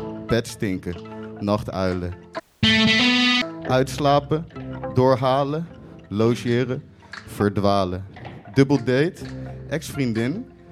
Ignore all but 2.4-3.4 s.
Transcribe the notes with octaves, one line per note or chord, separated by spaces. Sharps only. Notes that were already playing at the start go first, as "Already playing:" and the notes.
A3
A3
B3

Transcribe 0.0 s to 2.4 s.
bed stinken, nachtuilen.